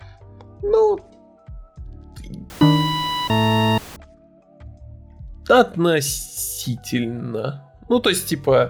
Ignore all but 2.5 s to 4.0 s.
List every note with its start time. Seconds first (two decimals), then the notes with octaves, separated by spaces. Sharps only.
2.61 D#3 D4 B5
3.30 A2 A3 A#5